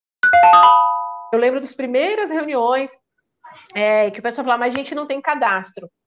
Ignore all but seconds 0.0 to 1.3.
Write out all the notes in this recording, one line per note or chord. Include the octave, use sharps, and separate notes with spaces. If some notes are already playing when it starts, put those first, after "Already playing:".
F#6
F5
A5
D#6
B5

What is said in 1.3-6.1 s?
Eu lembro das primeiras reuniões é, que o pessoal falava, mas a gente não tem cadastro.